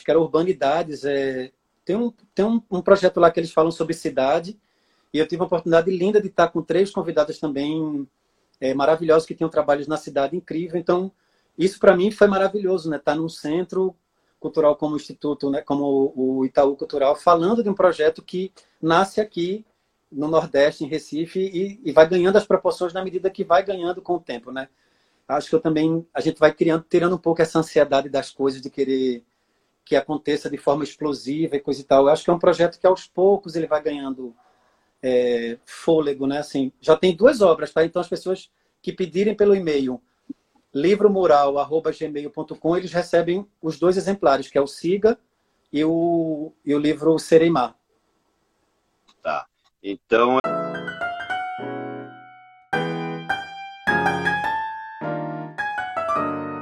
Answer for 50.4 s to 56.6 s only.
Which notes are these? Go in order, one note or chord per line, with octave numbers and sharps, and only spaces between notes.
D3 F3 G#3 B3 E5 E6
G6
F#6
F5 F6
G6
F#5 F#6
B2 G#3 C#4 E4
E3 G#3 B3 G5 G6
G5 G6
F#2 C#3 F3 G#5 G#6
G5 G6
G#5 G#6
A5 A6
D#3 G3 A#3 D4 F4
G#5 G#6
F#5 F#6
E5 E6
D6
G2 D3 F#3 A#3 D#5 D#6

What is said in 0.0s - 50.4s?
que era Urbanidades, é, tem, um, tem um, um projeto lá que eles falam sobre cidade, e eu tive a oportunidade linda de estar com três convidadas também é, maravilhosos que tinham trabalhos na cidade incrível, então isso para mim foi maravilhoso, né? Estar tá num centro cultural como Instituto, né? como o Itaú Cultural, falando de um projeto que nasce aqui no Nordeste, em Recife, e, e vai ganhando as proporções na medida que vai ganhando com o tempo, né? Acho que eu também a gente vai criando, tirando um pouco essa ansiedade das coisas de querer que aconteça de forma explosiva e coisa e tal. Eu acho que é um projeto que aos poucos ele vai ganhando é, fôlego, né? Assim, já tem duas obras, tá? Então as pessoas que pedirem pelo e-mail livromural.gmail.com, eles recebem os dois exemplares, que é o Siga e o, e o livro Sereimar. Tá. Então